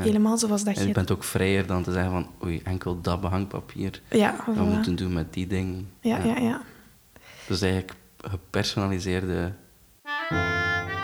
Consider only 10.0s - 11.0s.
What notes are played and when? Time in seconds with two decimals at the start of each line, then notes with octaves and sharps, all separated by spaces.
10.06 D4
10.19 E4
10.30 G1 F2 E3 F4
10.87 G4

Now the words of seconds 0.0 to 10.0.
helemaal zoals dat En je... je bent ook vrijer dan te zeggen van... Oei, enkel dat behangpapier. Ja, We moeten doen met die ding. ja, ja, ja. Dus eigenlijk gepersonaliseerde